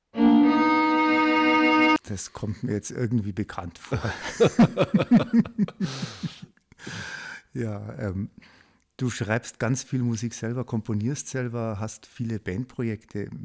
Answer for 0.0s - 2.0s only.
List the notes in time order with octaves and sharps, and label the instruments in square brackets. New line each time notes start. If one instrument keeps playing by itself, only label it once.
[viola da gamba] A#3 D4
B3 D#4